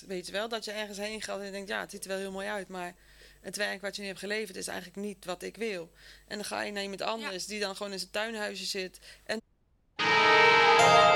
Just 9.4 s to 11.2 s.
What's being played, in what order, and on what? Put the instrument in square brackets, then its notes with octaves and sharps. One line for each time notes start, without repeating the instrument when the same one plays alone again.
[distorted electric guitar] G#3 E4 [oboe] D#4 [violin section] A4 A#4 G#5
[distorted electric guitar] C5 [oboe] D#5 [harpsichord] F5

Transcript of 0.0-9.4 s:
Weet je wel, dat je ergens heen gaat en denkt, ja, het ziet er wel heel mooi uit, maar het werk wat je nu hebt geleverd is eigenlijk niet wat ik wil. En dan ga je naar iemand anders die dan gewoon in zijn tuinhuisje zit en